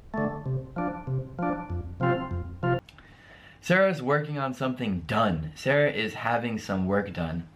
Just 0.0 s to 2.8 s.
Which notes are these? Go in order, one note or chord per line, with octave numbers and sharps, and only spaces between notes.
D3 A3
C3
F3 D4
C3
F3 D4
F2
C3 F3 C4 F4
F2
C3 F3 F4